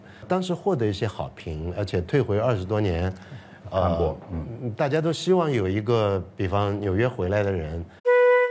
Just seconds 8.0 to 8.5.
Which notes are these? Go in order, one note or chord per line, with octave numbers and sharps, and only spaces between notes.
B4